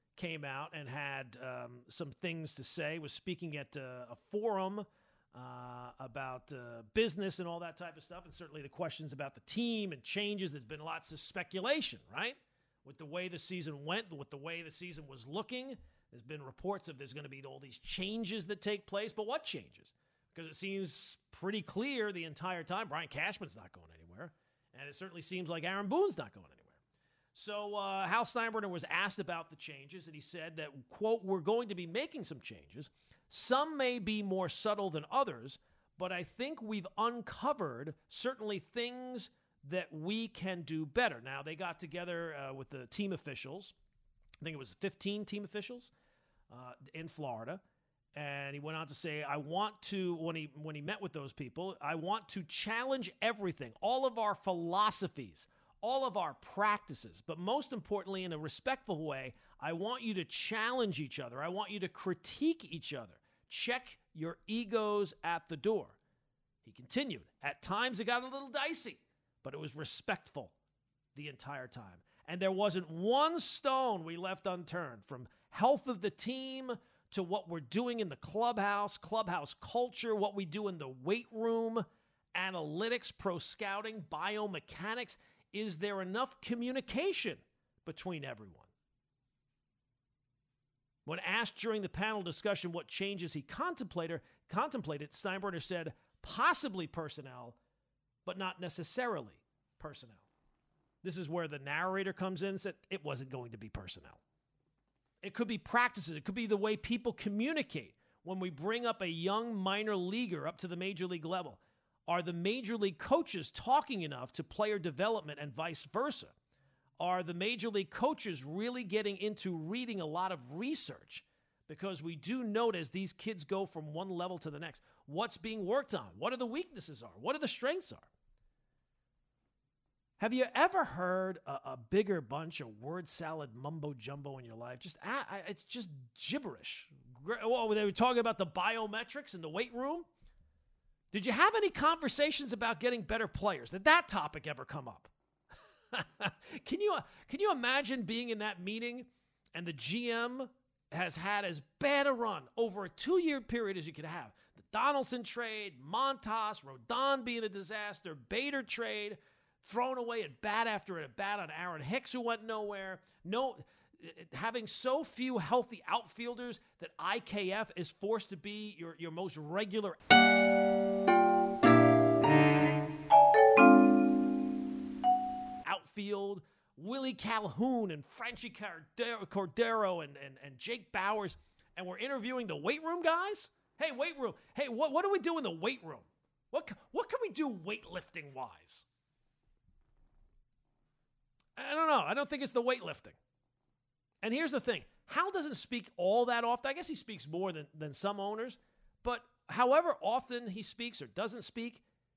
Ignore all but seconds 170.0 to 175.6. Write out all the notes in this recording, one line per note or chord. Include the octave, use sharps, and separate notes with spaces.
G3 A#3 F#5 G#5
F4 G5
A#2 D4 E4 G4 E5 F5
D3 D#4 A#5
D5 E5 G#5 A5
A4 C#5 G5
G#3 C4 D4 F4 F5
F#5